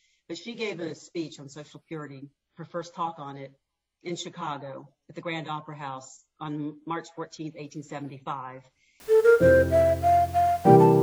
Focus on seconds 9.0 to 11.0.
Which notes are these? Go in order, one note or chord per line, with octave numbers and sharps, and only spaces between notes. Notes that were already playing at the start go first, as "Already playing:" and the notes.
A4
A#4
F2 C3 F3 C4 E4 C5
E5
F5
F5
C3 E3 G3 A#3 G5
A5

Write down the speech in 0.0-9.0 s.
But she gave a speech on social purity, her first talk on it in Chicago at the Grand Opera House on March 14th, 1875,